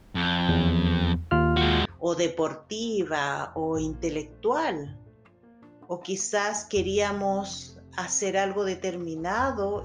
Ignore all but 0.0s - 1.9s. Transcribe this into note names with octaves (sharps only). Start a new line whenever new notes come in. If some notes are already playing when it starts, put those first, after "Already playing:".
F2
E2
D#2 F4 F6
G#3 F#4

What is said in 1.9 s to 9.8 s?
o deportiva o intelectual. O quizás queríamos hacer algo determinado